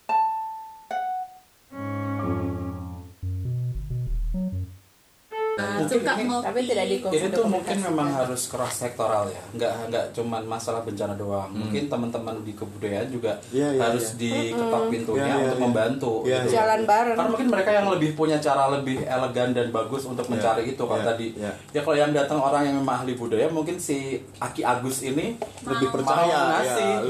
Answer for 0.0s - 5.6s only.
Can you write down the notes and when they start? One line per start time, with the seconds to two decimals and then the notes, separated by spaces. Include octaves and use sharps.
0.09 A5
0.91 F#5
1.72 G#2 C#4
2.19 F2 D6
3.23 F#2
3.45 B2
3.75 G1
3.90 B2
4.07 D#1
4.34 F#3
4.52 F#2
5.32 A4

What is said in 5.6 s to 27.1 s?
Mungkin suka ini- ngopi Tapi tidak Ini tuh mungkin memang harus cross sektoral ya, nggak nggak cuman masalah bencana doang. Mungkin teman-teman di kebudayaan juga Iya, iya, harus iya. diketok pintunya Iya, iya, untuk iya. membantu. Iya, gitu. iya. jalan bareng Karena mungkin mereka yang lebih punya cara lebih elegan dan bagus untuk mencari itu kalau iya, tadi. iya. Ya kalau yang datang orang yang memang ahli budaya, mungkin si Aki Agus ini Lebih Mau percaya ngasih, ya.